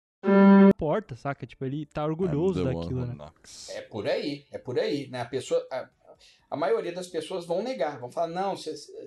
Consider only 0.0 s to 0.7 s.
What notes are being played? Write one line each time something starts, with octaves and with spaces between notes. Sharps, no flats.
G3